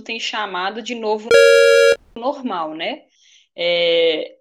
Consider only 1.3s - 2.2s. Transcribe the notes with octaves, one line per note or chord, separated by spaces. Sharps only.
A#4 C#5